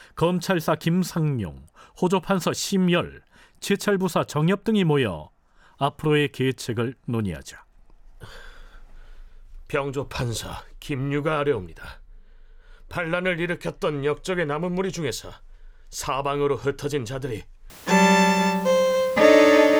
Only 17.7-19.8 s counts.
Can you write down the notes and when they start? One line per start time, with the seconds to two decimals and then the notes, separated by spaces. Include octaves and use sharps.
17.88 F#3 G3 A5 A6
18.65 C5
19.18 D4 D#4 A4 C#5 D#5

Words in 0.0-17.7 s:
검찰사 김상용, 호조판서 심열, 제찰부사 정엽 등이 모여 앞으로의 계책을 논의하자. 병조 판사 김유가 아뢰옵니다. 반란을 일으켰던 역적의 남은 무리 중에서 사방으로 흩어진 자들이